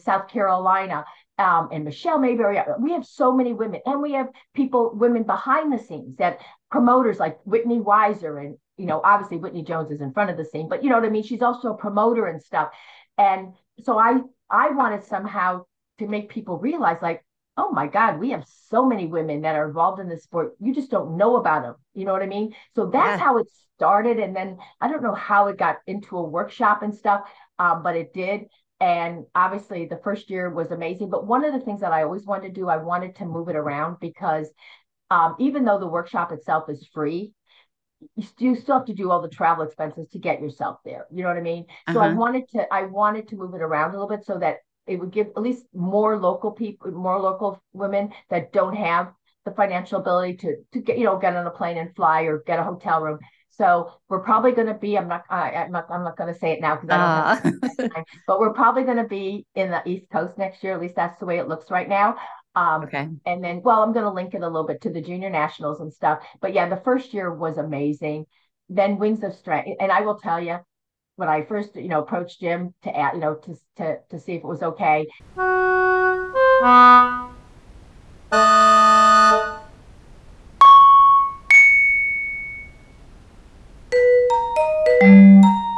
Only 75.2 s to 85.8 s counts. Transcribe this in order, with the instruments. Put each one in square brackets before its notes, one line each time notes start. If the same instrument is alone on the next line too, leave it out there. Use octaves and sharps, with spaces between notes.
[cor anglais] F#4
C5
B3
[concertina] A3 D#5 A5 F#6
[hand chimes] C#6
C#7
[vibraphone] B4
A#5
D#5
B4
G3
A#5